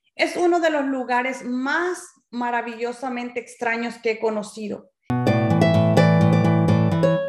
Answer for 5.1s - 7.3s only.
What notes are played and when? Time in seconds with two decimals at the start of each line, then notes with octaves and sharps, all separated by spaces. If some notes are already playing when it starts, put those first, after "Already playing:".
Already playing: B2
5.27 A2 D5
5.50 E3
5.61 E5
5.74 A2
5.97 E3 D5
6.21 A2
6.33 D5
6.44 E3
6.68 A2 D5
6.91 E3
7.03 C#5